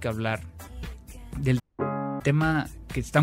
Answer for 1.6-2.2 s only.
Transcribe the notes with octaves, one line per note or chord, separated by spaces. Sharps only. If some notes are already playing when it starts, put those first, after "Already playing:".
C#3 G#3 C#4 G#4